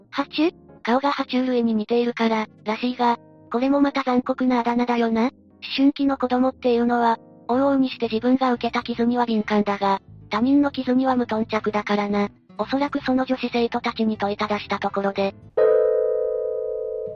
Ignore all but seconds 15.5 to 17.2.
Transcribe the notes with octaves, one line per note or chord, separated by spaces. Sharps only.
A4 B4 C5 D#5